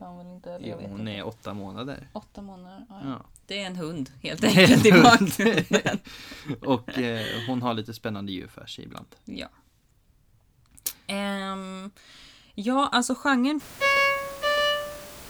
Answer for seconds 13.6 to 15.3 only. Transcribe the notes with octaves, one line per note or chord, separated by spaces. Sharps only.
C#5
D5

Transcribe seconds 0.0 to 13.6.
han väl inte, jo, hon inte. är åtta månader. Åtta månader. Ja, ja. Det är en hund helt enkelt i bakgrunden. Och eh, hon har lite spännande djur för sig ibland. Ja. Ehm, ja, alltså genren